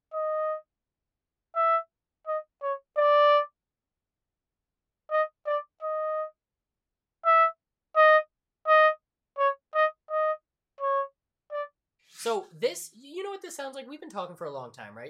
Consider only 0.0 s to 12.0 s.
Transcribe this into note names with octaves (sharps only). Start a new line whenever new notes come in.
D#5
E5
D#5
C#5
D5
D#5
D5
D#5
E5
D#5
D#5
C#5
D#5
D#5
C#5
D5